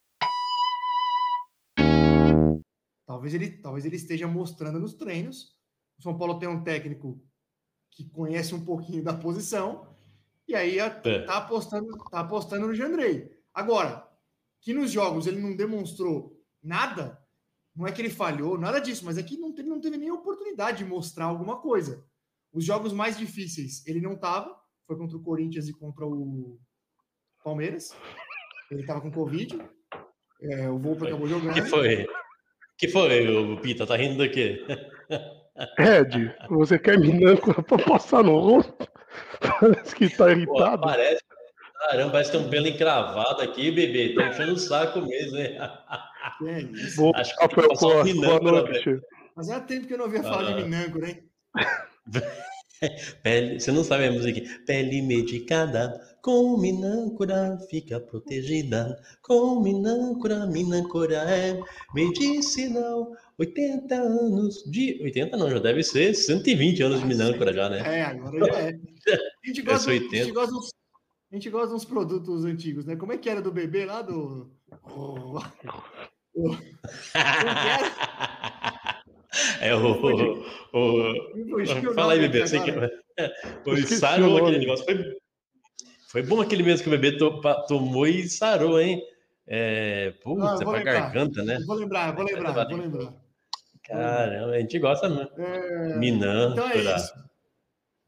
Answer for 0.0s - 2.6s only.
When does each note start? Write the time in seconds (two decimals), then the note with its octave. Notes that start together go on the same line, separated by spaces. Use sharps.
0.23 B5
1.79 D#2 C#4